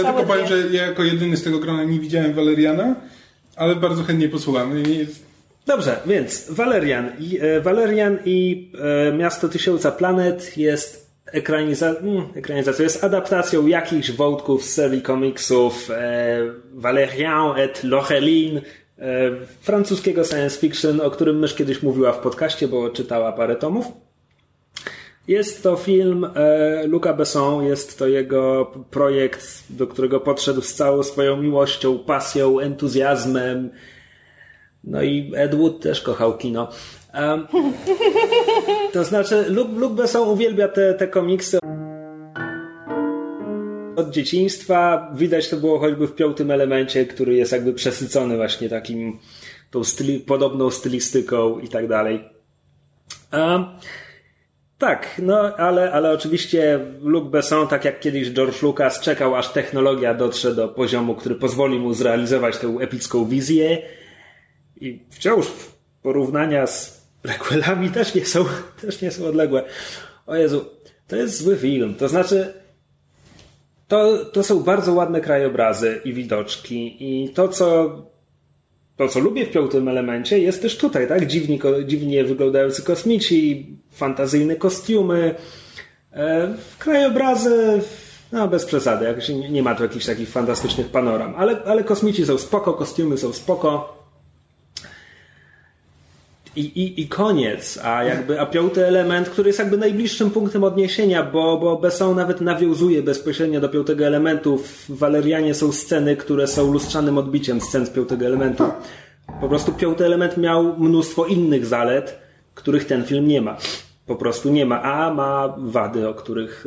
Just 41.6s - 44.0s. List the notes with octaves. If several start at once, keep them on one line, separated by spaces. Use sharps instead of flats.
D#3
E3 F#6 A6
D4 E4 A#4
G#3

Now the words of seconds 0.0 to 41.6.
tylko powiem, że ja jako jedyny z tego grona nie widziałem Valeriana, ale bardzo chętnie posłucham. Dobrze, więc Valerian i, e, Valerian i e, Miasto Tysiąca Planet jest ekraniza mm, ekranizacją, jest adaptacją jakichś wątków z serii komiksów e, Valerian et Locheline, e, francuskiego science fiction, o którym mysz kiedyś mówiła w podcaście, bo czytała parę tomów. Jest to film e, Luca Besson, jest to jego projekt, do którego podszedł z całą swoją miłością, pasją, entuzjazmem. No i Ed Wood też kochał kino. Um, to znaczy, Luc, Luc Besson uwielbia te, te komiksy